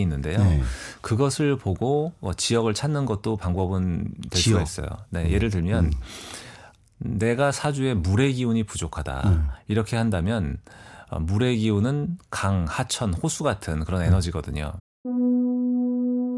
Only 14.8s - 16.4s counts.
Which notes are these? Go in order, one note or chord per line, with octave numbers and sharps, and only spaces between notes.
B3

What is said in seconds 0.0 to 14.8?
있는데요. 네. 그것을 보고 어, 지역을 찾는 것도 방법은 될 지역. 음. 수가 있어요. 네, 예를 들면 내가 사주에 물의 기운이 부족하다. 이렇게 한다면 어, 물의 기운은 강, 하천, 호수 같은 그런 에너지거든요.